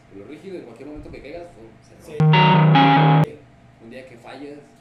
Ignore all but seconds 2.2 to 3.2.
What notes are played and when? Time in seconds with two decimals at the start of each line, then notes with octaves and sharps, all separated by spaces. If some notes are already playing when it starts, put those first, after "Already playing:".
Already playing: D#3
2.33 F#3 A#5
2.54 D#3
2.75 C#4 G#5
2.96 D#3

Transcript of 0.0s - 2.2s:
lo rígido en cualquier momento que caigas, pum, se Sí.